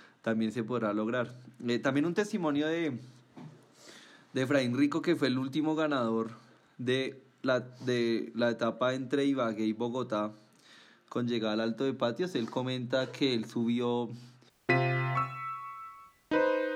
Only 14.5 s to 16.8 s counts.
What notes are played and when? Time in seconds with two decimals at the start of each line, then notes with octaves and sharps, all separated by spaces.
14.69 C3 F4 B6 D#7
15.15 C#6 E6
16.31 D#4 B4 C5